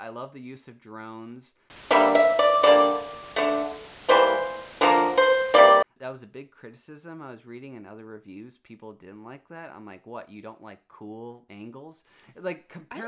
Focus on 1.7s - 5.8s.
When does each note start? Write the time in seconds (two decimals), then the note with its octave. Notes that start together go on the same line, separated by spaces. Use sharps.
1.91 D3 G3 A#3 E5
2.15 E5
2.39 D5
2.63 D3 G3 A#3 D5
3.36 D3 A3
4.08 E3 G3 A#3 C5
4.81 D3 F3 A#3 A#4
5.17 C5
5.54 C3 G3 A#3 D5